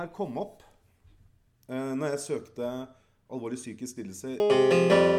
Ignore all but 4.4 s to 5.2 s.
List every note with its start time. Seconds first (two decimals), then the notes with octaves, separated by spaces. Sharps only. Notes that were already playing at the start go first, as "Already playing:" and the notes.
Already playing: G#3
4.50 C3
4.71 F3
4.90 F2 G3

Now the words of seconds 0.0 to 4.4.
her kom opp uh, når jeg søkte alvorlig psykisk lidelse